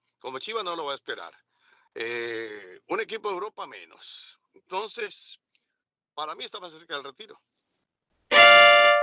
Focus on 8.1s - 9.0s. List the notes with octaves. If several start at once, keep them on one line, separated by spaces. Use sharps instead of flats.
D5 F5